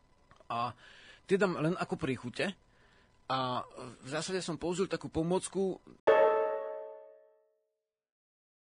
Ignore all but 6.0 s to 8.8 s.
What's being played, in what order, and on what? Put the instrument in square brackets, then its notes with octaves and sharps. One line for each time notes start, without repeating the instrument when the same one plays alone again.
[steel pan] A4 C#5 D#5 A5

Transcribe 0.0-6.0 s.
A tie dám len ako príchute. A v zásade som použil takú pomocku,